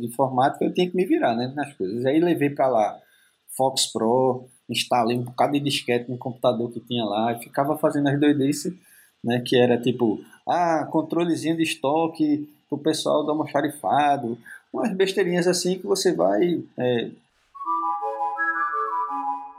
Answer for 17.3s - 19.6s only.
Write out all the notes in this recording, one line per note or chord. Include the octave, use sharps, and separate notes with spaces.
C#6
E4 B5 D6
G#5 B5
A4 C#5 G#5 B5
G#5 B5
E4 E6 G#6
D6 F#6
A4 C#5 C#6 E6
C#6
B5 D6
C#4 G#5 B5
G#5 B5